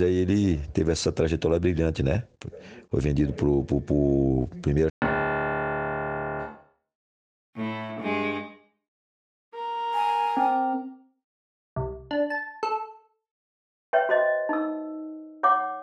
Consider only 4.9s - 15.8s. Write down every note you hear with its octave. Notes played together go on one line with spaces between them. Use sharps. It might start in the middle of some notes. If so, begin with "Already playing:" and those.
D1
A2 E4
G2 G#3
A#4
G#5
C4
C2
D4
A5
A4
B4 C#5 E5 G5
F#4 C5 D#5
D#4 E6
C#5 F#5 D6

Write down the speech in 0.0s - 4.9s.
aí ele teve essa trajetória brilhante, né? Foi vendido pro, pro, pro primeiro